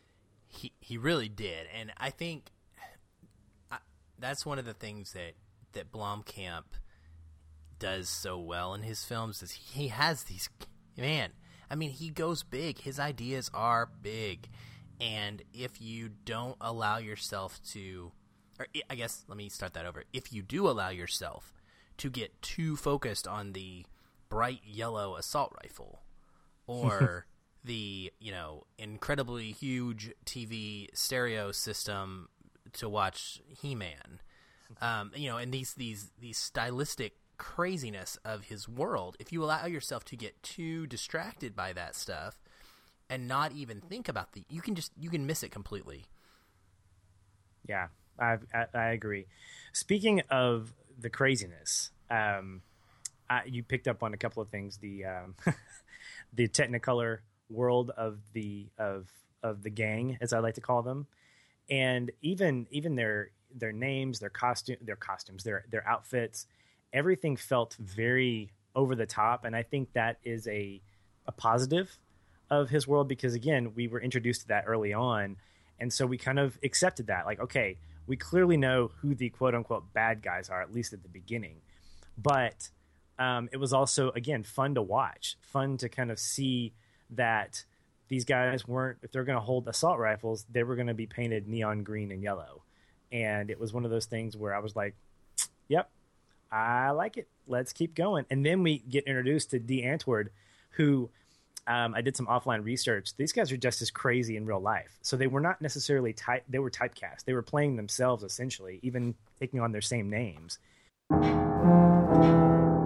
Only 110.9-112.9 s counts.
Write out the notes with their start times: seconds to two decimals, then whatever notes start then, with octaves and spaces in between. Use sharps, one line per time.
111.10 E1 D#2 D#3
111.60 F3
112.10 E1 D2 C3 E3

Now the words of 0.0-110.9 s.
He he really did. And I think I, that's one of the things that that Blomkamp does so well in his films is he has these man I mean, he goes big. His ideas are big. And if you don't allow yourself to, or I guess, let me start that over. If you do allow yourself to get too focused on the bright yellow assault rifle or the, you know, incredibly huge TV stereo system to watch He Man, um, you know, and these, these, these stylistic craziness of his world, if you allow yourself to get too distracted by that stuff and not even think about the, you can just you can miss it completely. Yeah, I I, agree. Speaking of the craziness, um, I, you picked up on a couple of things. The um, the Technicolor world of the of of the gang, as I like to call them, and even even their their names, their costume, their costumes, their their outfits, everything felt very over the top, and I think that is a a positive of his world because again, we were introduced to that early on, and so we kind of accepted that. Like, okay, we clearly know who the quote unquote bad guys are, at least at the beginning, but um, it was also again fun to watch, fun to kind of see that these guys weren't if they're going to hold assault rifles, they were going to be painted neon green and yellow, and it was one of those things where I was like, "Yep, I like it. Let's keep going." And then we get introduced to Die Antwoord, who um, I did some offline research. These guys are just as crazy in real life, so they were not necessarily type. They were typecast. They were playing themselves essentially, even taking on their same names.